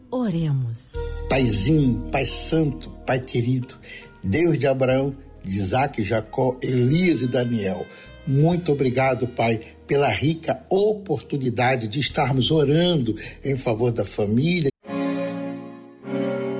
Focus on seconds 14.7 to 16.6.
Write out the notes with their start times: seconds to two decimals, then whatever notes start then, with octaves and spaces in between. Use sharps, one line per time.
14.86 A#2 F3 G#3 C#4 F4
16.02 C3 G3 A#3 C#4